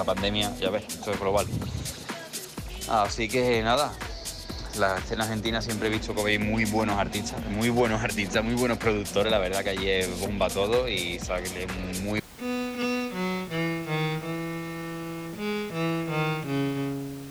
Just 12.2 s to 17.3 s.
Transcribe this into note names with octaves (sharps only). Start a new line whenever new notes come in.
B3
B3
F#3
E3
D#3
E3
G#3
E3
D#3
C#3